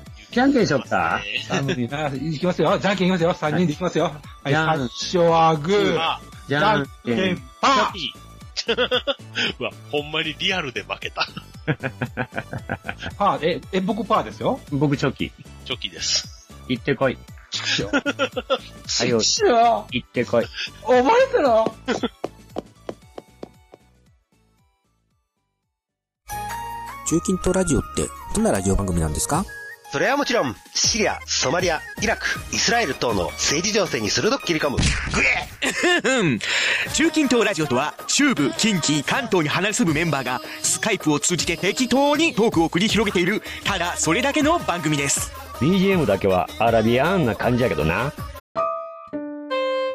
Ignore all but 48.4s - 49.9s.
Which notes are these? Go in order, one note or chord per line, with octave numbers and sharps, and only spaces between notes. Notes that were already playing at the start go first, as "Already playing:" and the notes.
E5 D6 D#6
D4
C5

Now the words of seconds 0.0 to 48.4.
じゃんけんしよっかいきますよ。じゃんけんいきますよ。三人でいきますよ。はい、じゃん最初はグー。あ、じゃんけん。パー。うわ、ほんまにリアルで負けた。パー？え、え、僕パーですよ？僕チョキ。チョキです。行ってこい。しょ。はいよ、しょ。行ってこい。覚えてろ？中近東ラジオってどんなラジオ番組なんですか？それはもちろん、シリア、ソマリア、イラク、イスラエル等の政治情勢に鋭く切り込む、グエうん。中近東ラジオとは、中部、近畿、関東に離れ住むメンバーが、スカイプを通じて適当にトークを繰り広げている、ただそれだけの番組です。BGM だけはアラビアンな感じやけどな。